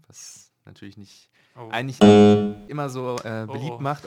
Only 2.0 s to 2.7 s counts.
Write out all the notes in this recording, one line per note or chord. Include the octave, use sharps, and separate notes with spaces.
G#2